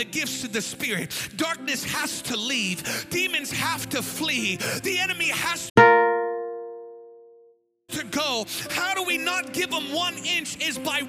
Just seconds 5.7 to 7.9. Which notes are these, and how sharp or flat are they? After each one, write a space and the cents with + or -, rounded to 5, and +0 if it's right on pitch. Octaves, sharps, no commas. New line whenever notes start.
F4 +0 A#4 +0